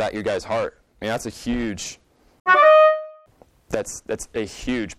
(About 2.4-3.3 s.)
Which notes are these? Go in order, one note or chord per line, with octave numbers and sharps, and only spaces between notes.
F#4
D5
D#5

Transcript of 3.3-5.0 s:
that's that's a huge